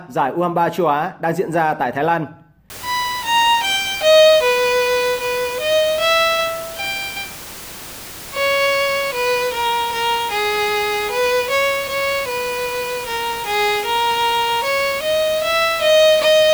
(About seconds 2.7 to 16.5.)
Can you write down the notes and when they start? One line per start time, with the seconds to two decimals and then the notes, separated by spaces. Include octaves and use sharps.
2.85 B5
3.24 A#5
3.63 G5
4.02 D#5
4.42 B4
5.20 B4
5.60 D#5
5.99 E5
6.78 G5
8.35 C#5
9.13 B4
9.53 A#4
9.92 A#4
10.31 G#4
11.10 B4
11.50 C#5
11.89 C#5
12.28 B4
13.07 A#4
13.46 G#4
13.86 A#4
14.64 C#5
15.03 D#5
15.43 E5
15.82 D#5
16.21 D#5